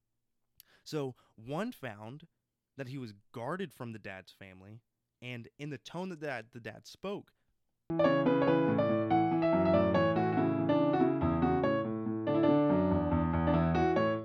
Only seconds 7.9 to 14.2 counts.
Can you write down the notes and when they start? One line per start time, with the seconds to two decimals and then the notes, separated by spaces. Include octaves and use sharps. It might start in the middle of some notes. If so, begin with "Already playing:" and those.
Already playing: E3
7.99 D5
8.04 C#3 C#5
8.26 C#3 B4
8.42 C#5
8.47 E3 B4
8.68 A2
8.78 D5
8.89 A2
9.10 E3 F#5
9.31 E3
9.42 E5
9.53 F#2
9.65 E5
9.74 A2 D5
9.94 E3 C#5
10.16 A2 F#4
10.32 F#4
10.37 C#3 E4
10.58 E3
10.69 D4
10.79 C#3
10.93 F#4
11.00 C#3 E4
11.21 E2 E4
11.42 C#3 F#4
11.63 A2 C#5
11.85 A2
12.06 A2
12.27 D3 D4
12.35 E4
12.43 D4
12.48 D3
12.70 F#2
12.91 E2
13.11 E2
13.33 E2
13.47 D4
13.54 E3 E4
13.75 E3 F#4
13.96 A2 C#5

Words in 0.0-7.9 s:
So one found that he was guarded from the dad's family, and in the tone that the dad spoke,